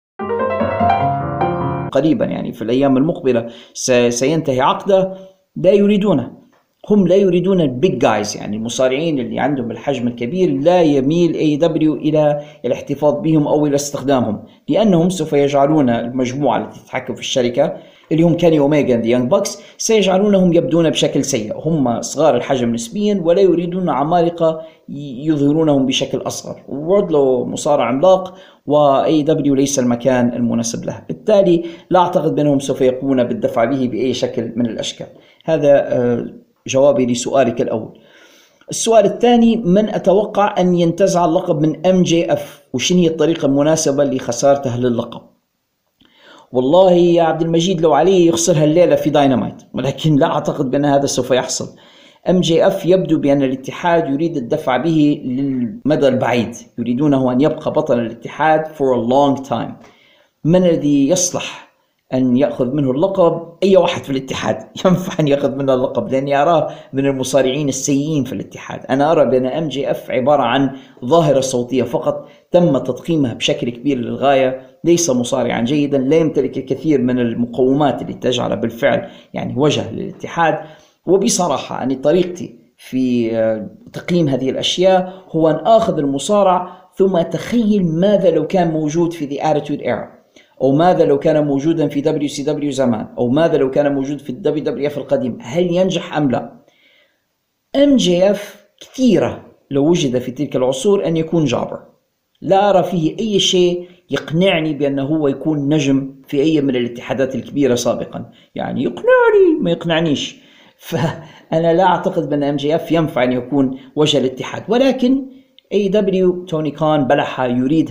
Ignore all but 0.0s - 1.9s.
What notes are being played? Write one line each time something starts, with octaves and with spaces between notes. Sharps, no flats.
G#3 G4
A#4
G#3 C5
E5
G#2 C#5
E5
G#2 F5
G5
C#3 F5
E2
F3 G5
C#3